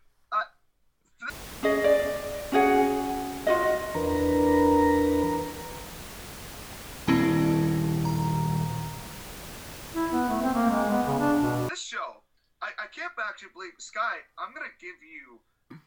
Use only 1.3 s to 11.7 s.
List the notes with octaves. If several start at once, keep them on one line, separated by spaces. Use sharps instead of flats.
C#4 G#4 D#5
D5
C#4 F#4 G#4 F#5
F4 F#4 D#5
E2 E3 D4 A#4 B4 A#5
D#1 C4 E4 A5
A#5
E4
B3
A3
C4
A#3
G#3
B3
C#3
D4
B2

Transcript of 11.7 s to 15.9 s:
this show, I, I can't actually believe Sky. I'm gonna give you